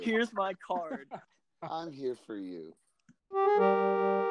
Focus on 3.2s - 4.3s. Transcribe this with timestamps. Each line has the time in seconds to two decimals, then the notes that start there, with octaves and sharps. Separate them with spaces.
3.33 G4
3.45 G#4
3.58 G3 G4 A#4
3.77 G3
3.97 G3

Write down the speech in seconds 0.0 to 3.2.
Here's my card. I'm here for you.